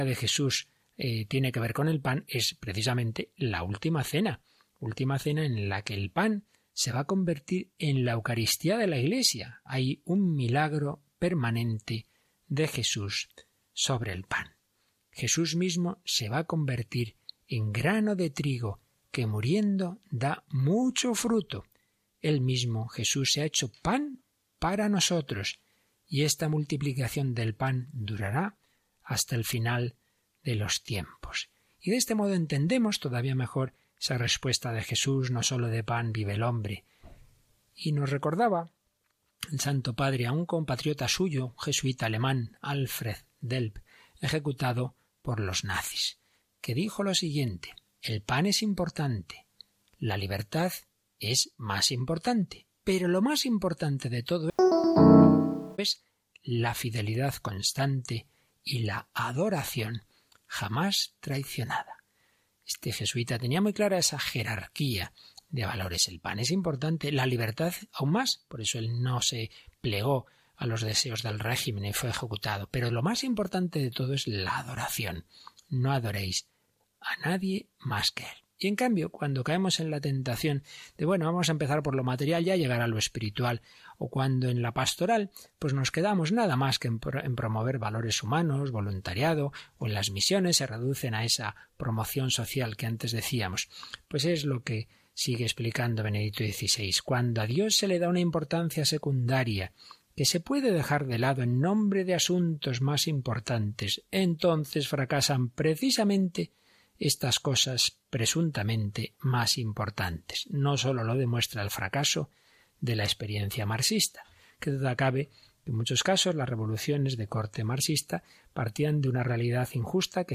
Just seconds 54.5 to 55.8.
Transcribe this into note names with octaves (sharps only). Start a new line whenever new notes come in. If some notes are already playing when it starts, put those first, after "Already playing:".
F#4
E4
E4
F#2 D#3 A3 D#4 E4